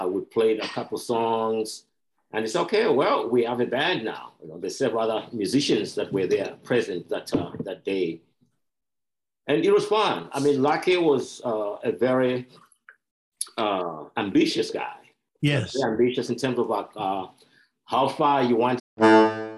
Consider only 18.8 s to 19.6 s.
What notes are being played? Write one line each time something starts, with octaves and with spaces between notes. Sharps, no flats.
A2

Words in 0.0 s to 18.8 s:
would play a couple songs, and it's okay. Well, we have a band now. You know, there's several other musicians that were there present that uh, that day, and it was fun. I mean, Lucky was uh, a very uh, ambitious guy Yes. very ambitious in terms of like, uh, how far you want